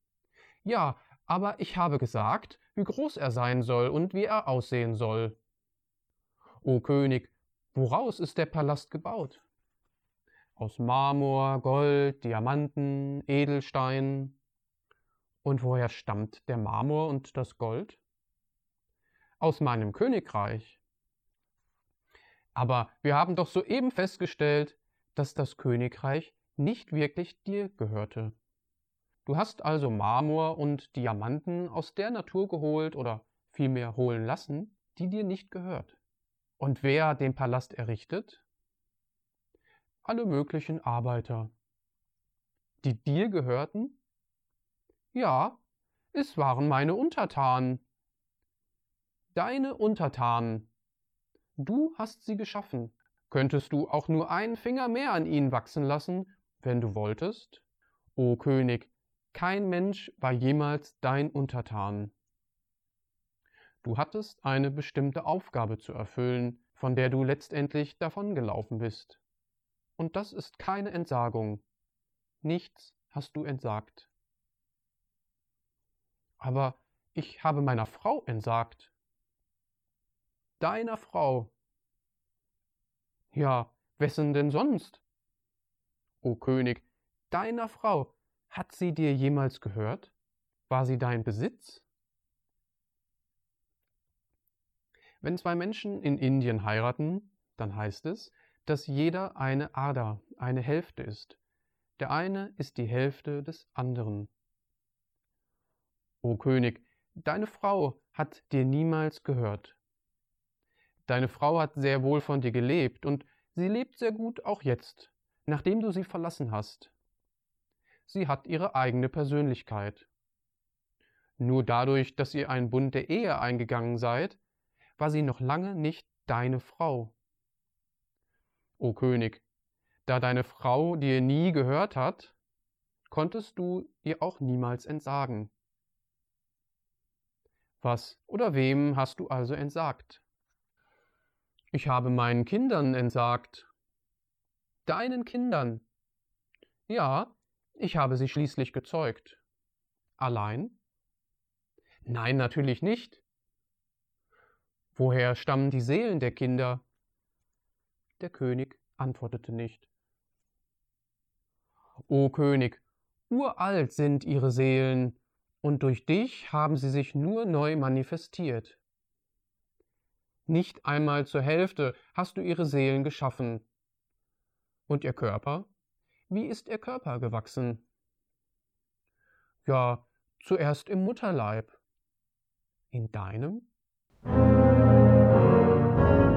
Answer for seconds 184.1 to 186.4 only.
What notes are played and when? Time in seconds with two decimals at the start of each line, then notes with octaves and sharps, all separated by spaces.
184.26 E2 A#2 G#3 C4
185.29 F#2 A#2 D3 F#3 A#3
185.94 G#1 E2 C#4